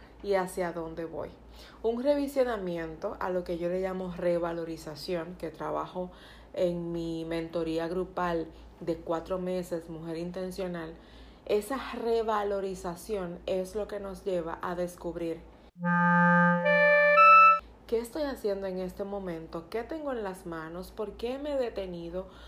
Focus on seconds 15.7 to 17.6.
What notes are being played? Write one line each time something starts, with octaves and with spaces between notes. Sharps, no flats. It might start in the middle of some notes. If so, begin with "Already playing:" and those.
F3
D5
E6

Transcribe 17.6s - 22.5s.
qué estoy haciendo en este momento, qué tengo en las manos, por qué me he detenido,